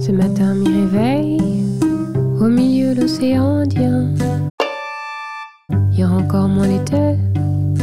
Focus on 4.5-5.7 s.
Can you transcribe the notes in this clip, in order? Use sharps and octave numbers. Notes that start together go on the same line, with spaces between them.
C#5 D5 A5 D6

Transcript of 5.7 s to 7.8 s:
Encore mon était